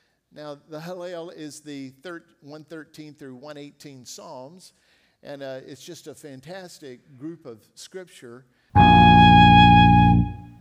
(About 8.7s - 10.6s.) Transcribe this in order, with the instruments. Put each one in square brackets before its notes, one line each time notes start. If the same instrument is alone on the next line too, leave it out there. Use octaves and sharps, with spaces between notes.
[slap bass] A#1 F#2 [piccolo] G#5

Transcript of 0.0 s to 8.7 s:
Now, the Hallel is the 113 through 118 Psalms, and uh, it's just a fantastic group of scripture.